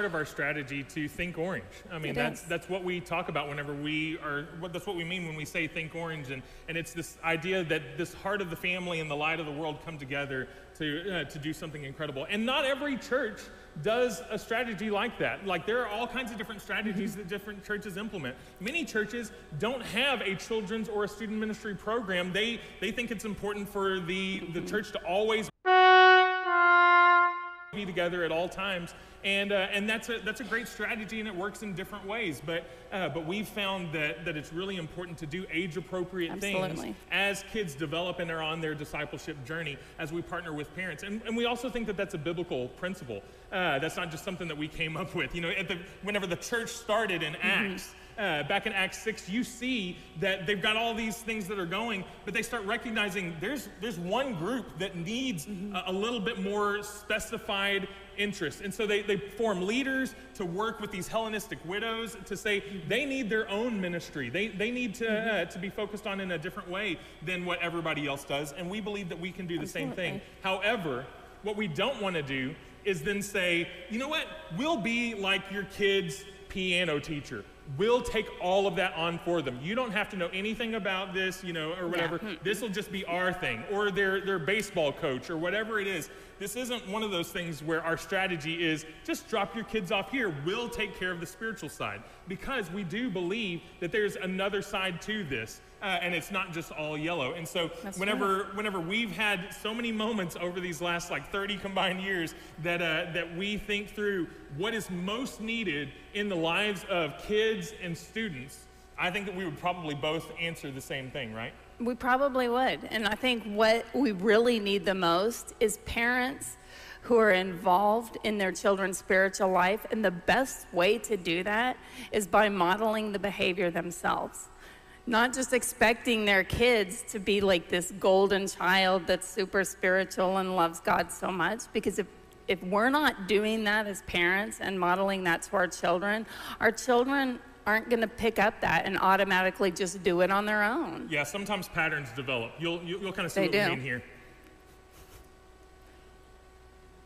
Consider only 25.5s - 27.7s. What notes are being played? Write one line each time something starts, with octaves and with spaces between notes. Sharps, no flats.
F#4
F4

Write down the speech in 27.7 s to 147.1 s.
be together at all times and, uh, and that's, a, that's a great strategy and it works in different ways. But, uh, but we've found that, that it's really important to do age appropriate things as kids develop and are on their discipleship journey as we partner with parents. And, and we also think that that's a biblical principle. Uh, that's not just something that we came up with. You know, the, whenever the church started in mm-hmm. Acts, uh, back in Acts 6, you see that they've got all these things that are going, but they start recognizing there's, there's one group that needs mm-hmm. a, a, little bit more specified interest. And so they, they form leaders to work with these Hellenistic widows to say they need their own ministry. They, they need to, mm-hmm. uh, to be focused on in a different way than what everybody else does. And we believe that we can do the Absolutely. same thing. However, what we don't want to do is then say, you know what, we'll be like your kid's piano teacher we'll take all of that on for them. You don't have to know anything about this, you know, or whatever. Yeah. This will just be our thing, or their, their baseball coach, or whatever it is. This isn't one of those things where our strategy is just drop your kids off here. We'll take care of the spiritual side. Because we do believe that there's another side to this. Uh, and it's not just all yellow. And so That's whenever whenever we've had so many moments over these last like 30 combined years that uh, that we think through what is most needed in the lives of kids and students, I think that we would probably both answer the same thing, right? We probably would. And I think what we really need the most is parents who are involved in their children's spiritual life. And the best way to do that is by modeling the behavior themselves. Not just expecting their kids to be like this golden child that's super spiritual and loves God so much, because if if we're not doing that as parents and modeling that to our children, our children aren't going to pick up that and automatically just do it on their own. Yeah, sometimes patterns develop. You'll, you'll, you'll kind of see they what do. we mean here.